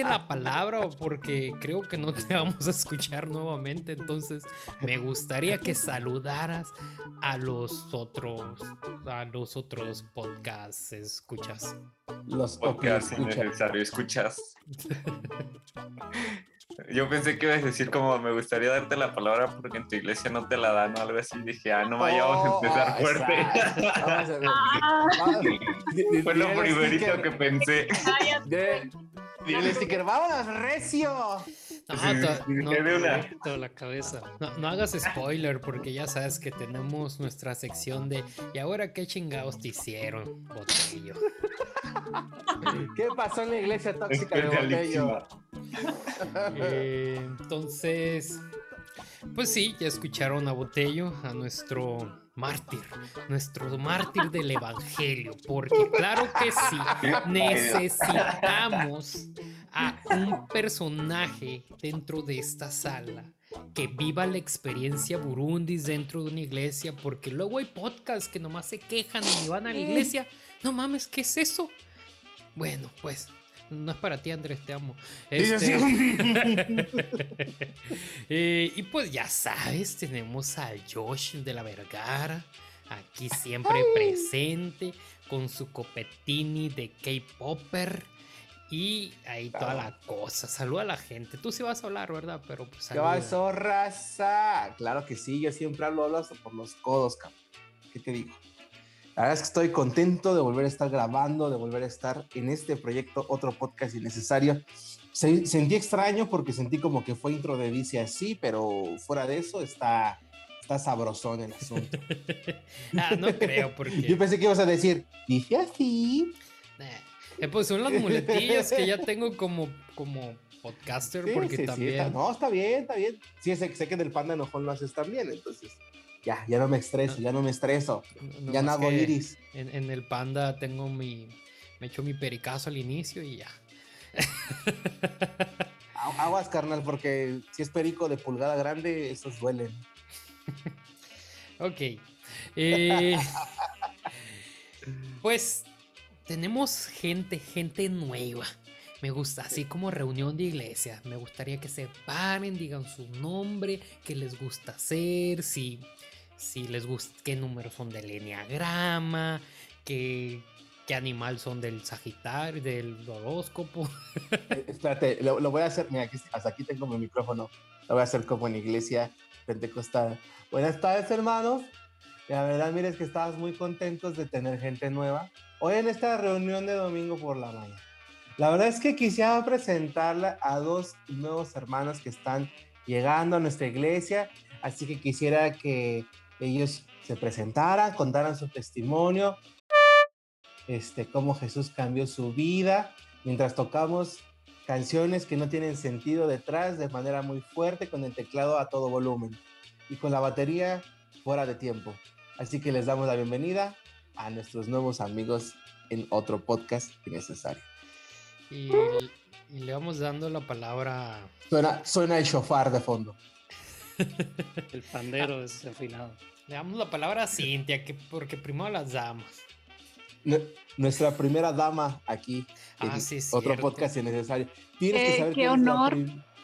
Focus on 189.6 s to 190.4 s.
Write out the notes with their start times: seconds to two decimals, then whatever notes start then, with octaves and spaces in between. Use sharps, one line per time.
189.73 D5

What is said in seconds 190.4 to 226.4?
este, cómo Jesús cambió su vida, mientras tocamos canciones que no tienen sentido detrás de manera muy fuerte con el teclado a todo volumen y con la batería fuera de tiempo. Así que les damos la bienvenida a nuestros nuevos amigos en otro podcast innecesario. Y, y le vamos dando la palabra. Suena, suena el shofar de fondo. El pandero desafinado. Le damos la palabra a Cintia, que, porque primero las damos. Nu- Nuestra primera dama aquí Ah, sí, es otro cierto. podcast innecesario. Tienes Eh, que saber qué quién es la honor. prim-